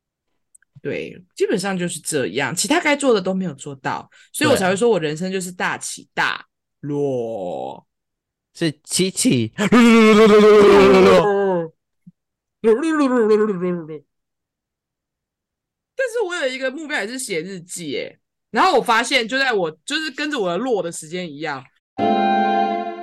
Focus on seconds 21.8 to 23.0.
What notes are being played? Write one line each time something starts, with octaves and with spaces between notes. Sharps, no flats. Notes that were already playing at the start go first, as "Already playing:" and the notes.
G#3 A3 C4 D4 F4 G5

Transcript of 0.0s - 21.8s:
对，基本上就是这样，其他该做的都没有做到，所以我才会说我人生就是大起大落，是起起。落但是我有一个目标，也是写日记，诶然后我发现，就在我就是跟着我的落的时间一样，